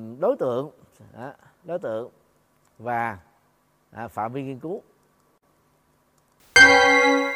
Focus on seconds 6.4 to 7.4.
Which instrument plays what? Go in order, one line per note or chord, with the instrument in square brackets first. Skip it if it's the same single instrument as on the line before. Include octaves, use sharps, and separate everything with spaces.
[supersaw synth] C#4 B6 [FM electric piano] B4 G5 [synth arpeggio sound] G6 [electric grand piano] C7